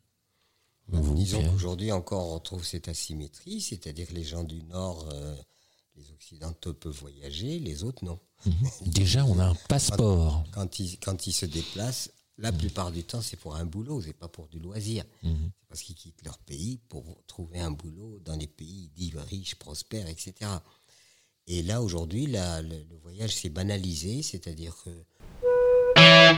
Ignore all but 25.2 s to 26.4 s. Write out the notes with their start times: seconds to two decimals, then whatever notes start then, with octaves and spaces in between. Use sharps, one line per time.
25.43 B4
25.97 E3 C#5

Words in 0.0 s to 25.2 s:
Vous, Disons Pierre qu'aujourd'hui encore on retrouve cette asymétrie, c'est-à-dire que les gens du Nord, euh, les Occidentaux peuvent voyager, les autres non. Déjà, on a un passeport. Quand ils, quand ils se déplacent, la plupart du temps c'est pour un boulot, c'est pas pour du loisir. C'est parce qu'ils quittent leur pays pour trouver un boulot dans les pays dits riches, prospères, etc. Et là aujourd'hui, le, le voyage s'est banalisé, c'est-à-dire que